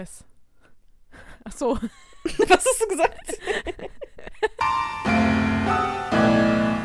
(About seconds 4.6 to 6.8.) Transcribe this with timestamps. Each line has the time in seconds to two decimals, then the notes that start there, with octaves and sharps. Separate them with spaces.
4.61 A5 A#5 C6 D6 D7
5.05 F#1 D2 C3 F5 D7
5.66 G4 F#5 A5 D#6 E6
6.12 B1 A2 E3 D5 F#6 G#6